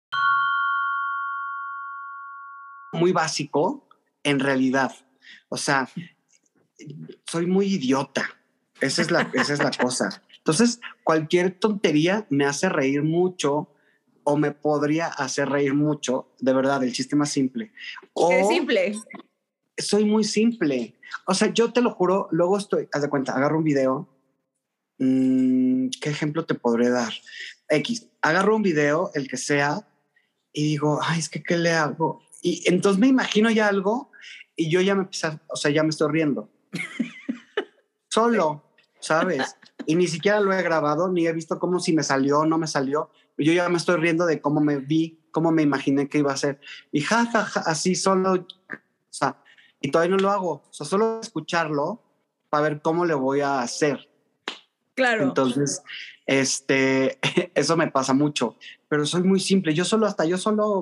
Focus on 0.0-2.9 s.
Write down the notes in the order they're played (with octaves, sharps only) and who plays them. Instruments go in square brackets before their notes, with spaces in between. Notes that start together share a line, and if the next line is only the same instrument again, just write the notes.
[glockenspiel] C#6 F6 F#6 G7